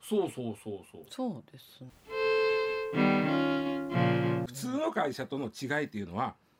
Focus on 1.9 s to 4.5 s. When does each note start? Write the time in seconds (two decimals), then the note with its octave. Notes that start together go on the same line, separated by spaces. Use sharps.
2.09 A4 C5
2.94 D#3 G3 B3
3.28 C#4 F4
3.91 A#2 C#3 F3